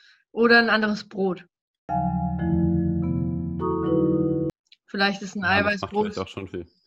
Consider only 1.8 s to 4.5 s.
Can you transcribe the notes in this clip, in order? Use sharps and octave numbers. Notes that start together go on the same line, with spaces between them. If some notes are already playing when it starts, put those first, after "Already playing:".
D#2 C#3 F3 F#3 F5 G#5
F2 D3 D#3 F3 A3 E4
C3 B3
E4 F#4 A4 A#5 C#6 D#6
D3 F#3 D#4 E4 B4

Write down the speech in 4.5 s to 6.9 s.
Vielleicht ist ein ja, Eiweißbrot. Das auch schon viel.